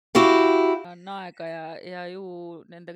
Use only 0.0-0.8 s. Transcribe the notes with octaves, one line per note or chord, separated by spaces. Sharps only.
E4 F#4 G4 F5